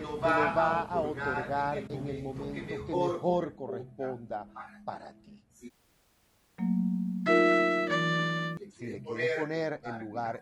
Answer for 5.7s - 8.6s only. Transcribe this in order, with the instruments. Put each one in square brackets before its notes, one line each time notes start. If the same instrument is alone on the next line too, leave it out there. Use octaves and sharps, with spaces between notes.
[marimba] F#3 A3 A#3
[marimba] D#4 F4 A#4 [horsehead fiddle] E5
[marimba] E3 [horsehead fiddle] D5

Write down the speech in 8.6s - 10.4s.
le, quieres poner el lugar